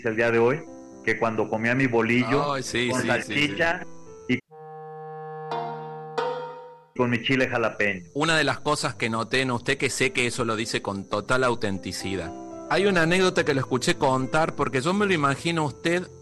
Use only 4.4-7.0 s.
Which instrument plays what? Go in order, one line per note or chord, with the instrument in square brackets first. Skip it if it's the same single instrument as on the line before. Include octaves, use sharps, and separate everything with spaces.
[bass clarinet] D#3
[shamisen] A#3 F4 A#5
G#4 A#4 B4